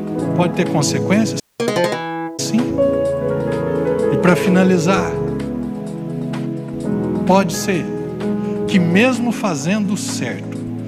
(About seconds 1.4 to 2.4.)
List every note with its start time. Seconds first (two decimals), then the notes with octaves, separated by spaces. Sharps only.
1.60 A#3
1.68 G#3
1.76 F3
1.84 G#3
1.92 E3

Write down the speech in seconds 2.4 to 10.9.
Sim. E para finalizar, pode ser que mesmo fazendo certo,